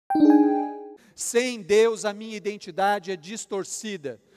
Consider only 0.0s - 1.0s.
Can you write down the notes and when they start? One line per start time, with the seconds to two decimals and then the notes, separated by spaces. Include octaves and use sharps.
0.10 G5
0.15 D#4
0.20 D4
0.25 G#4
0.30 G#5